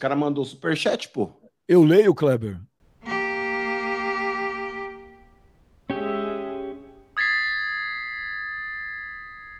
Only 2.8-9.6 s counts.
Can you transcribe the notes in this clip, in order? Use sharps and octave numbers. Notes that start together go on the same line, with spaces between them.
A#3 G4
G#3 C#4 G4 G#4 E5
D#6 G#6 A6 B6 C7